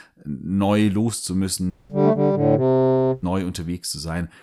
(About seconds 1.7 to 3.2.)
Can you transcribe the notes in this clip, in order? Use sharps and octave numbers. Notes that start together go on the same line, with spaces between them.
D3 G3
A3
D3 G3
A2 D3
C3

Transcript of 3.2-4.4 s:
neu unterwegs zu sein.